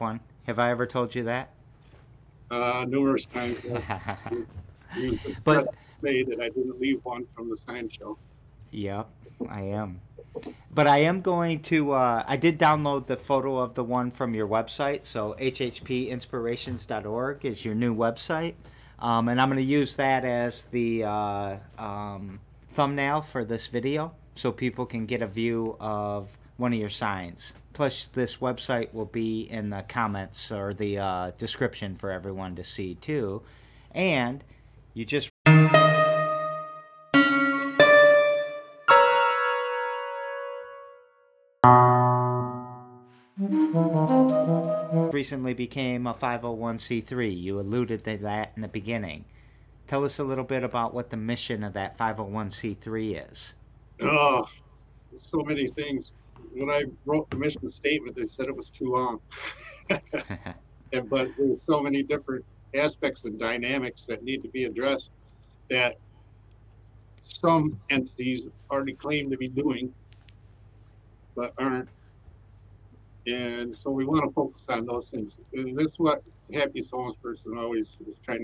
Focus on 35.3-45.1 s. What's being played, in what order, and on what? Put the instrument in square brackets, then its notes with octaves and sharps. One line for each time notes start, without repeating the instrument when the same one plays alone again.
[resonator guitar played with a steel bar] D#3
D#5
C#4
D5
[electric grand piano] B4 C#5 A#5 C#6 E6 F6
[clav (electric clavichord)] B2
[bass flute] G3
D#4
E3
D#3
C4
D#5
E3
D#5
E3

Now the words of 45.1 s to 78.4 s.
recently became a 501c3. You alluded to that in the beginning. Tell us a little bit about what the mission of that 501c3 is. Oh, so many things. When I wrote the mission statement, they said it was too long. and, but there's so many different aspects and dynamics that need to be addressed that some entities already claim to be doing, but aren't. And so we want to focus on those things. And that's what Happy Homeless Person always was trying